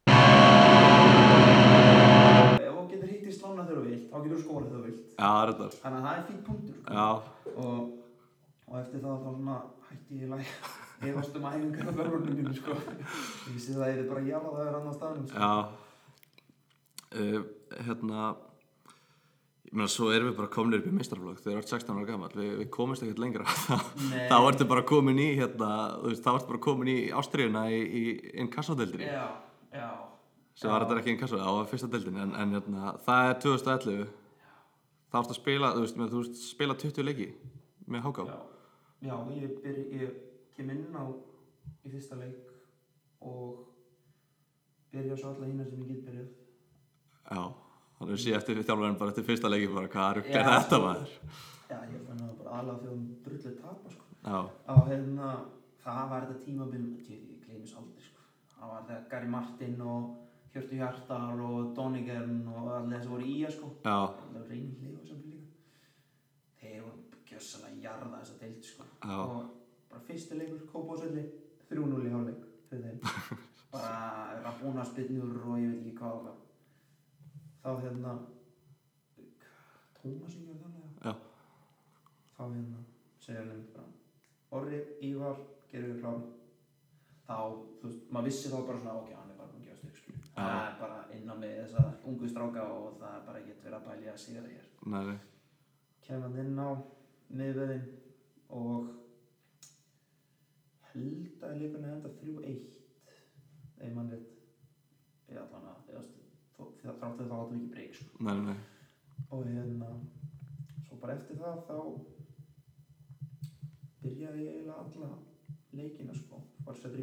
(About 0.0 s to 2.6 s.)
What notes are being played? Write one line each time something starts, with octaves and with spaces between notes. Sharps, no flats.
C#2 B2